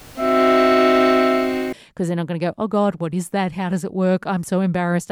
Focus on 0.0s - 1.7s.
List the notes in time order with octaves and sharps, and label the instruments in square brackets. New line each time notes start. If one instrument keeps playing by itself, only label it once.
[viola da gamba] C4 D#4 F#4 [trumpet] E5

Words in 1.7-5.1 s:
because they're not going to go, "Oh god, what is that? How does it work? I'm so embarrassed.